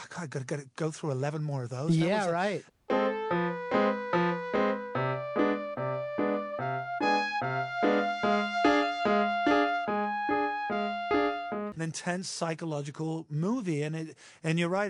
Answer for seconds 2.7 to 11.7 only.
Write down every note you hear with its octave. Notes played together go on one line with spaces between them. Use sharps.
G#3 C4 A4
F3 B4
G#3 C4
F3
G#3 C4
C3 D5
G#3 B3 D4
C3 D5
G#3 B3 D4
C3 F5
G#3 B3 D4 G#5
C3 F5
G#3 B3 D4
G#3
D4 G#4
G#3 F5
D4 G#4
G#3 G#5
D4 G#4
G#3 F5
D4 G#4
G#3